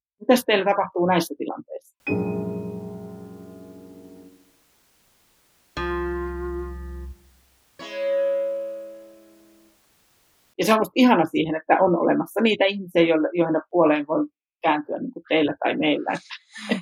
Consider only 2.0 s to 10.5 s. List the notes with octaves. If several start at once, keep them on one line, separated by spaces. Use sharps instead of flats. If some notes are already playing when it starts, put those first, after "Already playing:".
A#1 F#2 G#3 C#4 D#7
C2 F3 F4
G#3 E4 C#5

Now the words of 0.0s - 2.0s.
mitä teille tapahtuu näissä tilanteissa?